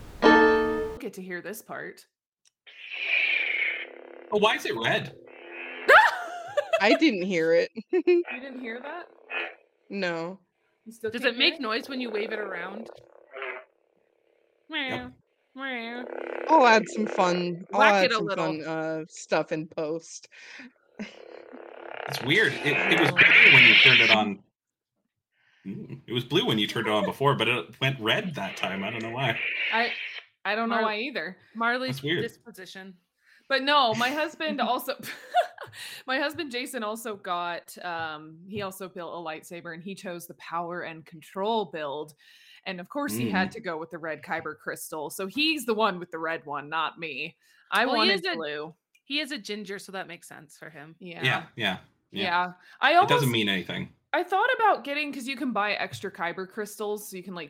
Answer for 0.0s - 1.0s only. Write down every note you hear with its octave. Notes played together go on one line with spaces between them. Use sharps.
A#3 D#4 A4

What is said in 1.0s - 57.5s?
get to hear this part. Oh, why is it red? I didn't hear it. you didn't hear that? no. You still Does can't it make noise when you wave it around? Meow, meow. I'll add some fun. I'll Whack add it a some little. fun uh, stuff in post. It's weird. It, it was blue when you turned it on. Mm, It was blue when you turned it on before, but it went red that time. I don't know why. I I don't know Mar- why either. Marley's weird. disposition. But no, my husband also my husband Jason also got um he also built a lightsaber and he chose the power and control build. And of course he had to go with the red kyber crystal. So he's the one with the red one, not me. I Well, he wanted is a- blue. He is a ginger, so that makes sense for him. Yeah. Yeah, yeah. Yeah. yeah. I It almost doesn't mean anything. I thought about getting because you can buy extra kyber crystals so you can like